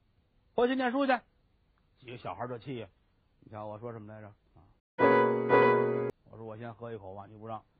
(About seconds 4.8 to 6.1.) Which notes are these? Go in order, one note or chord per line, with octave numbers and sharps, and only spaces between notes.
B2 A#3 C#4 G#4 B4 C#5
B2 A#3 C#4 G#4 B4 C#5